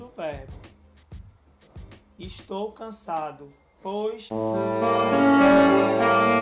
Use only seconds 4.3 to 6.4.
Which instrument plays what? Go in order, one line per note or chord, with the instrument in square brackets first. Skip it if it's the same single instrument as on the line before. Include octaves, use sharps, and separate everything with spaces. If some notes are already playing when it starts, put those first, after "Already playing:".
Already playing: [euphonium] A2
[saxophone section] G3
A#3
C#4
G3
G3
A#3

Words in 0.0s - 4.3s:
do verbo. Estou cansado, pois